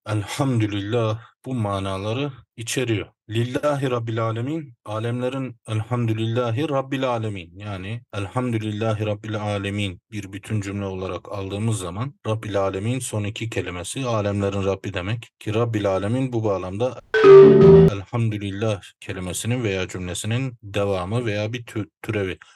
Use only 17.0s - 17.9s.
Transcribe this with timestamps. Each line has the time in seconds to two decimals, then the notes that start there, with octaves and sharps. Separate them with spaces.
17.14 A4
17.23 D3 G4
17.43 F#3 A3 D4
17.61 E2 G4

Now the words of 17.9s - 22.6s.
elhamdülillah kelimesinin veya cümlesinin devamı veya bir tü türevi.